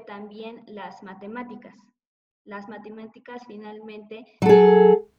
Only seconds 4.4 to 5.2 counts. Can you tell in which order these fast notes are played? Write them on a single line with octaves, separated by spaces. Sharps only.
F#3 A4 G#4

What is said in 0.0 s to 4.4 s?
también las matemáticas. Las matemáticas finalmente